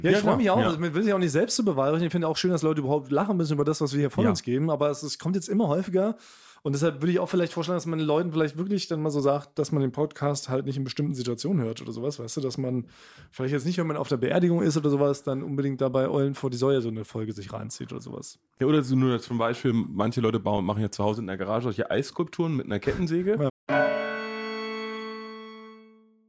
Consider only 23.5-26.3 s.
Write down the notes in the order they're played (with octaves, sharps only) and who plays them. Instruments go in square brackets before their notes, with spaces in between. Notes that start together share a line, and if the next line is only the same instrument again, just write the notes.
[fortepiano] C#3 F#5 [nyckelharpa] A3 C#6 [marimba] D5 D#5 B5